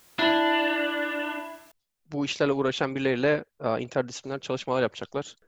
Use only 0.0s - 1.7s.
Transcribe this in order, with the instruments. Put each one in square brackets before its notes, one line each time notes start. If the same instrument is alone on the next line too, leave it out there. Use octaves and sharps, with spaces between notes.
[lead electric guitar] D4 [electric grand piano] E4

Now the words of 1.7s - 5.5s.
bu işlerle uğraşan birileriyle interdisipliner çalışmalar yapacaklar.